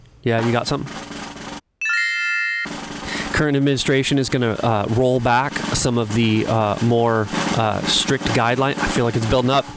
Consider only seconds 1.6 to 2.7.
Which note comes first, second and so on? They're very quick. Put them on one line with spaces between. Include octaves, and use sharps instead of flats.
E7 A6 F6 A#6 C7